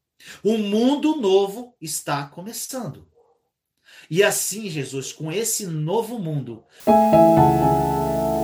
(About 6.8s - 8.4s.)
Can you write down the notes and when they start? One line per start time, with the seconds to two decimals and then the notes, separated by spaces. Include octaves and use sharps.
6.87 A3 E5 G#5
7.12 E3 E5 G#5
7.37 C#2 F#5 A5
7.62 C#3 G#5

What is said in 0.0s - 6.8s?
O mundo novo está começando. E assim, Jesus, com esse novo mundo,